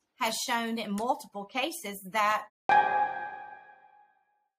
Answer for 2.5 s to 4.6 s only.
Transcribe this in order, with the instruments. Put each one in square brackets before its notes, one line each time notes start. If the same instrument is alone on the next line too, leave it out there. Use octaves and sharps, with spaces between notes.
[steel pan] G5 G#5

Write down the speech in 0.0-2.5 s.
has shown in multiple cases that